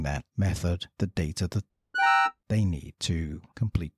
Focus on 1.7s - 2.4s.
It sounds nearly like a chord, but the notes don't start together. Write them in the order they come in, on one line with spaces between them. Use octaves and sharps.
F#6 G5 A#5 E6